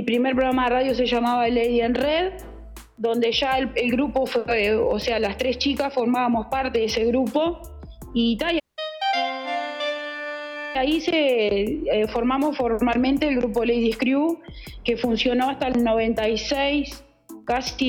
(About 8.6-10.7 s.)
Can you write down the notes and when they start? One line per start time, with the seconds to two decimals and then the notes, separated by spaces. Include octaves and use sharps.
8.78 D#5
9.01 G5
9.13 C4 F5
9.46 D4 F5
9.80 D5